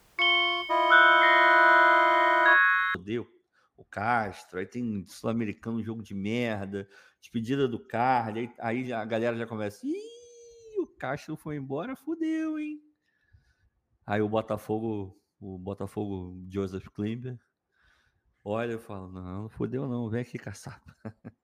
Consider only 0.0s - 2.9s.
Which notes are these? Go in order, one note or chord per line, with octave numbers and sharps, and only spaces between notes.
F4 C#6 C#7 G7
E4 F4 D#5
E6 F#6 G6
A#6 C7
C#6 G#6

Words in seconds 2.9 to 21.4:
odeia o Castro. Aí tem Sul-Americano, um jogo de merda, despedida do Carly. Aí, aí a galera já começa, ih, Castro foi embora, fudeu, hein? Aí o Botafogo, o Botafogo Joseph Klimber, olha e fala: Não, não fudeu, não, vem aqui, caçapa.